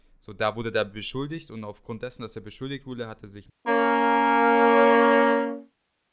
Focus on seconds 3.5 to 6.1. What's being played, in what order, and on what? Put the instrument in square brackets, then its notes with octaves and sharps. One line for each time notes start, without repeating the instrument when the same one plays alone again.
[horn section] A#3 C#4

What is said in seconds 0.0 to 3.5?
So, da wurde er beschuldigt und aufgrund dessen, dass er beschuldigt wurde, hat er sich